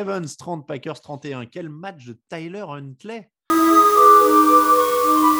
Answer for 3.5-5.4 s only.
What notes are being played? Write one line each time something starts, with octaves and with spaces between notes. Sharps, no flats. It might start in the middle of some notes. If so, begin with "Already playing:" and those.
Already playing: E4 D#6
G#4
B4 D6
D#4
B4
B4 C#6
D#4 D6
C6
B5